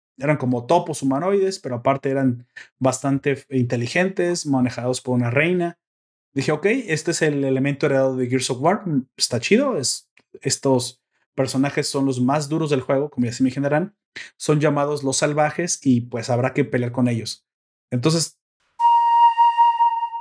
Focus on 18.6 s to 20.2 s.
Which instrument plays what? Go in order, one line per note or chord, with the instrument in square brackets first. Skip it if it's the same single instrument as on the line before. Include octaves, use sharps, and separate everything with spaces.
[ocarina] A#5